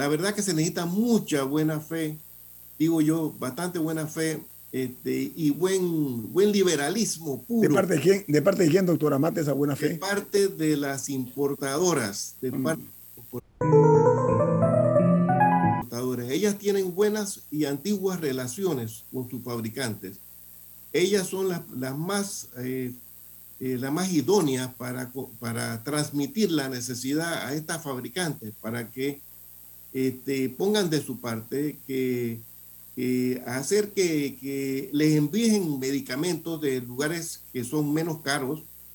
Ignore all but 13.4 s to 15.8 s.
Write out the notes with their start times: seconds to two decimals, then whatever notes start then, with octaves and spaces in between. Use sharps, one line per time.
13.61 C3 D#3 B4
13.72 A4
13.83 A#4
13.95 B2 A4
14.06 B4
14.18 C5
14.28 A2 E3 C5
14.40 D5
14.62 B2 E5
14.73 D#5
14.84 D5
14.95 C3 F3 D5
15.29 C3 F3 F#5
15.40 G#5
15.52 B5
15.63 A2 E3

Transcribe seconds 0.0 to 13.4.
La verdad que se necesita mucha buena fe, digo yo, bastante buena fe este, y buen, buen liberalismo puro. ¿De parte de quién, de parte de quién doctora Mate, esa buena fe? De parte de las importadoras, de mm. parte